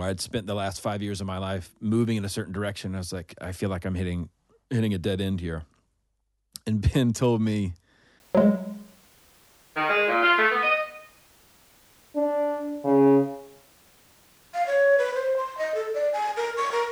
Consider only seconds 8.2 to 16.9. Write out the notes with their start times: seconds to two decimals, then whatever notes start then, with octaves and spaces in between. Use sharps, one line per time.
8.35 F#3 G#3
9.77 D#3
9.89 G#3
10.08 A#2
10.22 F4
10.38 A3
10.51 B3
10.62 D#5
12.16 D4
12.84 C#3
14.54 F5
14.67 C#5
14.98 B4
15.14 C5
15.37 C6
15.58 D#5
15.75 A4
15.94 D5
16.13 G#5
16.37 A#4
16.57 C#6
16.72 A#4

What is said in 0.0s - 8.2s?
I'd spent the last five years of my life moving in a certain direction. I was like, I feel like I'm hitting hitting a dead end here. And Ben told me,